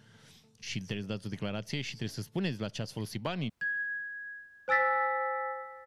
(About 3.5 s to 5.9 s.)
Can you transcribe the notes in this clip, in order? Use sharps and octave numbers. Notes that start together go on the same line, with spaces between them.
G#6
C5 G#5 E6 A6 B6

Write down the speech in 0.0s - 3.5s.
Și trebuie să dați o declarație și trebuie să spuneți la ce ați folosit banii,